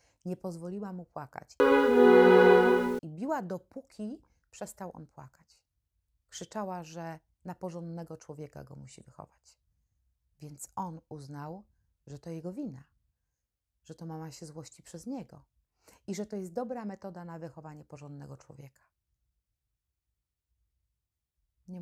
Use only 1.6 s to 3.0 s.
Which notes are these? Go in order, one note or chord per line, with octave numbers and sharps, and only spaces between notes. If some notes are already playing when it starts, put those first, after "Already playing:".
Already playing: C#4 G#4 B4
F#3 B3 G#4 B4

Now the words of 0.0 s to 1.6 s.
nie pozwoliła mu płakać